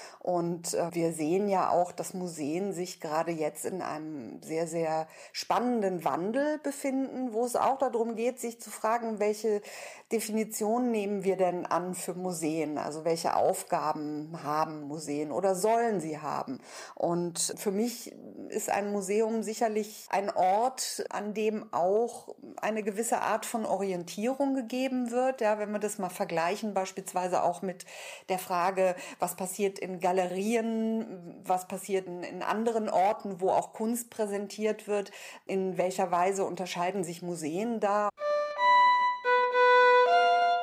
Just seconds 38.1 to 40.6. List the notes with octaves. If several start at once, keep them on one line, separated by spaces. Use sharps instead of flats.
D5
B5
B4
B4
F5